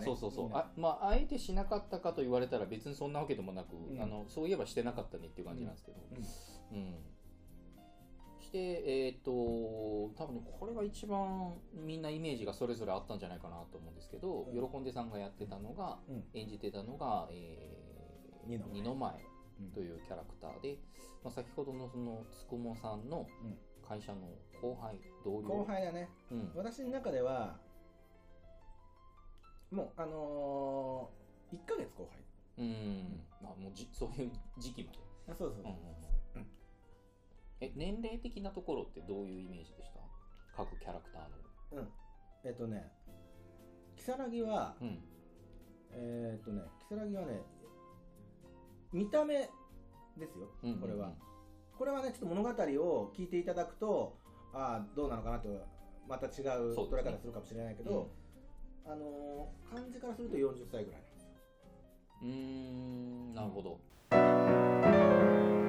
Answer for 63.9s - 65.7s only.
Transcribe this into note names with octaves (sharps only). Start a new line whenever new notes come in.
B2 F#3 B3 D4 E5
B2 F#3 B3 D4
G#2 F3 G#3 E5
D5
C#5
C5
G#2 F3 G#3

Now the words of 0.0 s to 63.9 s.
そうそうそう、あまああえてしなかったかと言われたら別にそんなわけでもなく、ん。あのそういえばしてなかったねっていう感じなんですけど。うん。うん、してえっ、と多分ねこれが一番みんなイメージがそれぞれあったんじゃないかなと思うんですけど、うん。喜んでさんがやってたのがうん。演じてたのが、えー二の前二の前うん。というキャラクターで、まあ、先ほどのそのつくもさんのうん。会社の後輩同僚。後輩だね。うん、私の中では もうあのー、1ヶ月後輩。うん。まあ、もうじそういう時期まで、あそうそう。うんうんうん。うんえ年齢的なところってどういうイメージでした？各キャラクターの。うん。えっとね如月はうん。えーっとね如月はね見た目ですようんうんうん。これは、これはねちょっと物語を聞いていただくとああどうなのかなとまた違うそうですね。捉え方するかもしれないけど、あのー漢字からすると40歳ぐらいなんですよ。うーんなるほど。